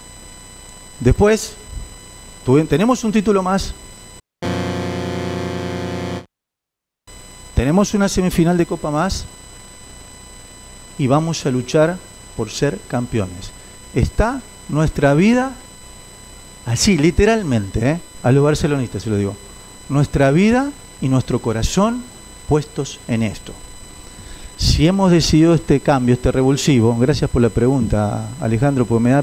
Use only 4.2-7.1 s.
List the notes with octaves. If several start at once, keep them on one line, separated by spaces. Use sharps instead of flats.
F#2 B2 F3